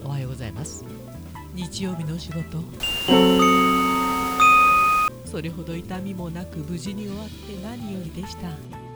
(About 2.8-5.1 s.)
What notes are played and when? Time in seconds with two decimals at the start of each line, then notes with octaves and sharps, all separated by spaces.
2.83 F7
3.08 F#3 C4 A4 F#7
3.39 D#6 C#7
4.40 D#6 D#7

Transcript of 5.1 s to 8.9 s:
それほど痛みもなく無事に終わって何よりでした。